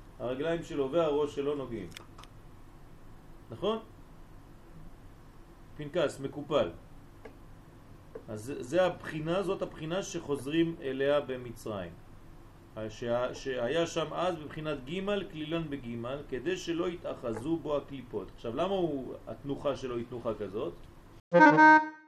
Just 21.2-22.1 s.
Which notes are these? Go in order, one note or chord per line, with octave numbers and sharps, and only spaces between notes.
F3
D#4
D4
D#3
D#4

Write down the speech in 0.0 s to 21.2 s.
הרגליים שלו והראש שלו נוגעים. נכון? פנקס, מקופל. אז זה- הבחינה, זאת הבחינה שחוזרים אליה במצרים. שה- שהיה שם אז בבחינת ג' כלילן בג' כדי שלא יתאחזו בו הקליפות. עכשיו למה הוא, התנוחה שלו היא תנוחה כזאת?